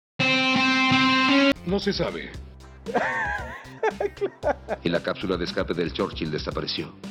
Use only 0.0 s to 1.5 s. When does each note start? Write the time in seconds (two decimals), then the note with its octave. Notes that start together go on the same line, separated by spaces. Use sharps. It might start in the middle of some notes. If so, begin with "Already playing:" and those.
0.21 C4
0.56 C4
0.92 C4
1.28 C#4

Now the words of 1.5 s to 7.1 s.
No se sabe. Y la cápsula de escape del Churchill desapareció.